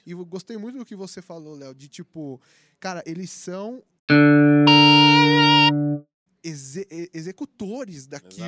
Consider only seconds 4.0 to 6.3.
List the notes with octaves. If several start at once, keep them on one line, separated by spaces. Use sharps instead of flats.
D3
A#4